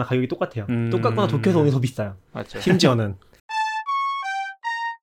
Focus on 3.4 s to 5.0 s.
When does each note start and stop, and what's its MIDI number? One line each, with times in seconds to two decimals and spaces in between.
3.50 3.78 81
3.86 4.19 85
4.22 4.49 79
4.62 4.89 82